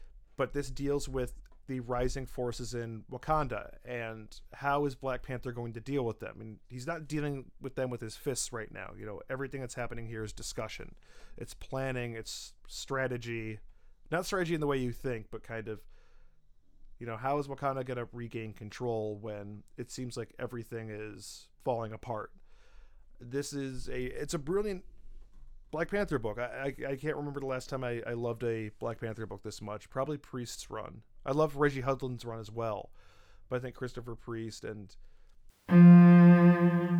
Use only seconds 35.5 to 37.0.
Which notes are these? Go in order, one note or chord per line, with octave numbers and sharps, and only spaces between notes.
F3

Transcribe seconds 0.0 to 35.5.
but this deals with the rising forces in Wakanda and how is Black Panther going to deal with them? And he's not dealing with them with his fists right now. You know, everything that's happening here is discussion. It's planning, it's strategy, not strategy in the way you think, but kind of you know, how is Wakanda going to regain control when it seems like everything is falling apart? This is a it's a brilliant Black Panther book. I, I, I can't remember the last time I, I loved a Black Panther book this much. Probably Priest's run. I love Reggie Hudlin's run as well, but I think Christopher Priest and